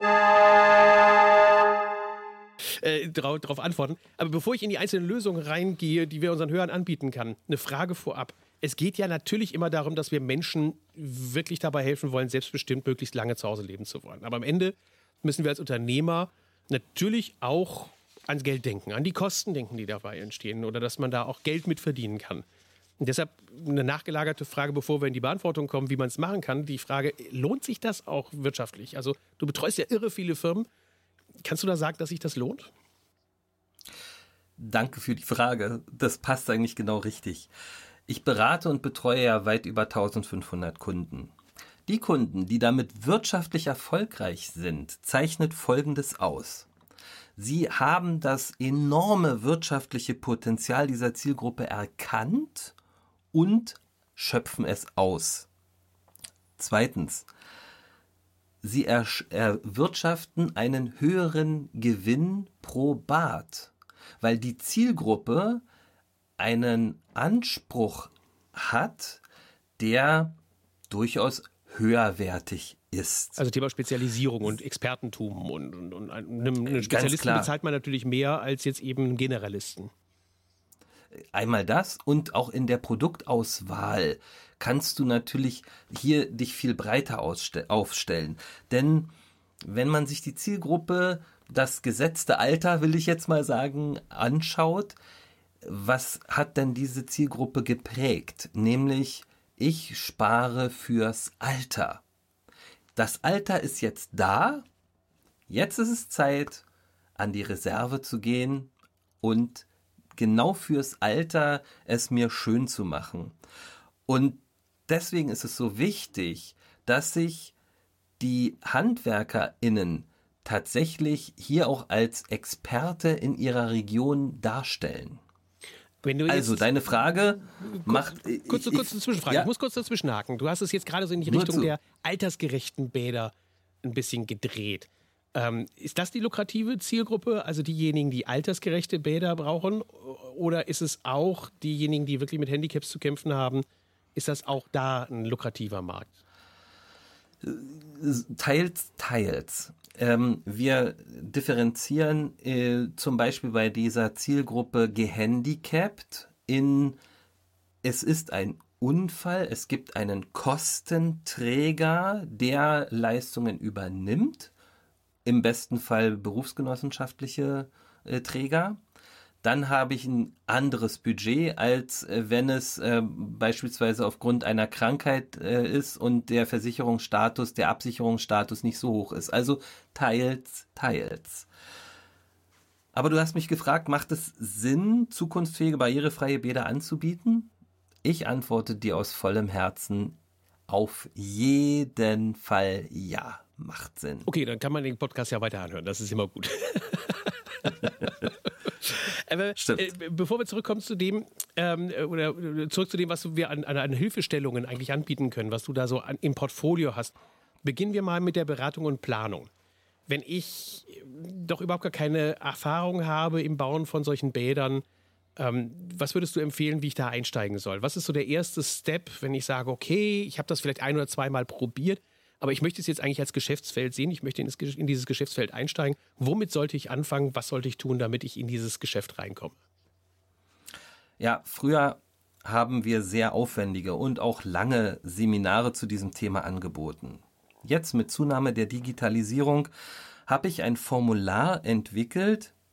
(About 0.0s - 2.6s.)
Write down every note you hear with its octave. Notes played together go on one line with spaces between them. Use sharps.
G#3 G#4 A5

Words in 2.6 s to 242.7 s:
äh, darauf antworten. Aber bevor ich in die einzelnen Lösungen reingehe, die wir unseren Hörern anbieten kann, eine Frage vorab. Es geht ja natürlich immer darum, dass wir Menschen wirklich dabei helfen wollen, selbstbestimmt möglichst lange zu Hause leben zu wollen. Aber am Ende müssen wir als Unternehmer natürlich auch ans Geld denken, an die Kosten denken, die dabei entstehen oder dass man da auch Geld mit verdienen kann. Und deshalb eine nachgelagerte Frage, bevor wir in die Beantwortung kommen, wie man es machen kann. Die Frage, lohnt sich das auch wirtschaftlich? Also du betreust ja irre viele Firmen. Kannst du da sagen, dass sich das lohnt? Danke für die Frage. Das passt eigentlich genau richtig. Ich berate und betreue ja weit über 1500 Kunden. Die Kunden, die damit wirtschaftlich erfolgreich sind, zeichnet Folgendes aus. Sie haben das enorme wirtschaftliche Potenzial dieser Zielgruppe erkannt und schöpfen es aus. Zweitens, sie erwirtschaften einen höheren Gewinn pro Bad, weil die Zielgruppe einen Anspruch hat, der durchaus höherwertig ist. Also Thema Spezialisierung und Expertentum und, und, und einen Spezialisten bezahlt man natürlich mehr als jetzt eben einen Generalisten. Einmal das und auch in der Produktauswahl kannst du natürlich hier dich viel breiter aufstellen. Denn wenn man sich die Zielgruppe, das gesetzte Alter, will ich jetzt mal sagen, anschaut, was hat denn diese Zielgruppe geprägt? Nämlich, ich spare fürs Alter. Das Alter ist jetzt da. Jetzt ist es Zeit, an die Reserve zu gehen und genau fürs Alter es mir schön zu machen. Und deswegen ist es so wichtig, dass sich die HandwerkerInnen tatsächlich hier auch als Experte in ihrer Region darstellen. Also deine Frage macht. Kurze, kurze Zwischenfrage. Ja? Ich muss kurz dazwischen haken. Du hast es jetzt gerade so in die Richtung der altersgerechten Bäder ein bisschen gedreht. Ähm, ist das die lukrative Zielgruppe, also diejenigen, die altersgerechte Bäder brauchen? Oder ist es auch diejenigen, die wirklich mit Handicaps zu kämpfen haben? Ist das auch da ein lukrativer Markt? Teils, teils. Ähm, wir differenzieren äh, zum Beispiel bei dieser Zielgruppe gehandicapt in es ist ein Unfall, es gibt einen Kostenträger, der Leistungen übernimmt, im besten Fall berufsgenossenschaftliche äh, Träger. Dann habe ich ein anderes Budget, als äh, wenn es äh, beispielsweise aufgrund einer Krankheit äh, ist und der Versicherungsstatus, der Absicherungsstatus nicht so hoch ist. Also teils, teils. Aber du hast mich gefragt, macht es Sinn, zukunftsfähige, barrierefreie Bäder anzubieten? Ich antworte dir aus vollem Herzen, auf jeden Fall ja, macht Sinn. Okay, dann kann man den Podcast ja weiter anhören, das ist immer gut. Aber äh, bevor wir zurückkommen zu dem, ähm, oder zurück zu dem, was wir an, an, Hilfestellungen eigentlich anbieten können, was du da so an, im Portfolio hast, beginnen wir mal mit der Beratung und Planung. Wenn ich doch überhaupt gar keine Erfahrung habe im Bauen von solchen Bädern, ähm, was würdest du empfehlen, wie ich da einsteigen soll? Was ist so der erste Step, wenn ich sage, okay, ich habe das vielleicht ein oder zweimal probiert, aber ich möchte es jetzt eigentlich als Geschäftsfeld sehen, ich möchte in, das, in dieses Geschäftsfeld einsteigen. Womit sollte ich anfangen? Was sollte ich tun, damit ich in dieses Geschäft reinkomme? Ja, früher haben wir sehr aufwendige und auch lange Seminare zu diesem Thema angeboten. Jetzt mit Zunahme der Digitalisierung habe ich ein Formular entwickelt,